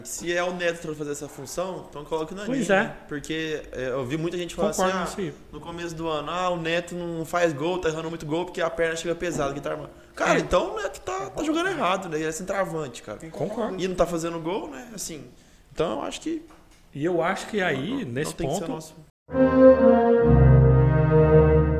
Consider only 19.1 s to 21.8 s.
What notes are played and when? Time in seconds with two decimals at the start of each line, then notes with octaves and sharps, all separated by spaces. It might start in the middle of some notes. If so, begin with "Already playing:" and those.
19.32 D#2 C4
19.78 A#3
20.23 C2 C3 D#3
20.69 D#3
21.15 D2 C3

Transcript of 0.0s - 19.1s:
Se é o Neto pra fazer essa função, então coloca o Naninho. Pois é. né? Porque é, eu vi muita gente falar Concordo assim, ah, isso no começo do ano, ah, o Neto não faz gol, tá errando muito gol porque a perna chega pesada, que tá armando. Cara, É. então o Neto tá, tá jogando errado, né? Ele é centroavante, cara. Concordo. E não tá fazendo gol, né? Assim, então eu acho que E eu acho que aí, não, nesse não que ser ponto, nosso